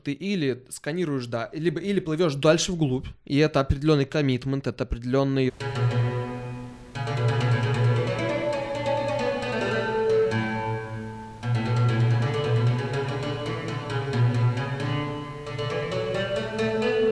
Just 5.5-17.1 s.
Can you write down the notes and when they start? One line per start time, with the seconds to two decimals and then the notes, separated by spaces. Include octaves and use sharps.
5.60 C#3
5.75 B2
5.91 B2
6.95 C#3
7.07 D3
7.17 B2
7.28 C#3
7.41 B2
7.51 A2
7.63 C#3
7.74 B2
7.84 B2
7.96 E3
8.07 F#3
8.19 E4
8.29 D4
8.53 C#4
8.75 D4
8.86 C#4
8.97 D4
9.08 C#4
9.19 B3
9.42 B3
9.52 A3
9.61 G3
9.71 A3
10.09 F#3
10.31 A2
11.43 B2
11.55 A2
11.66 B2
11.76 B2
11.89 A2
12.00 B2
12.10 C#3
12.22 D3
12.34 D3
12.44 B2
12.56 B2
12.67 B2
12.79 C#3
12.93 C#3
13.08 D3
13.23 D3
13.46 E3
13.68 D3
13.90 C#3
14.13 B2
14.34 B2
14.57 C#3
14.80 D3
15.47 D3
15.59 D3
15.70 E3
15.92 F#3
16.14 G3
16.36 A3
16.59 A3
16.82 B3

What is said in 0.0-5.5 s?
Ты или сканируешь, да, либо или плывешь дальше вглубь, и это определенный коммитмент, это определенный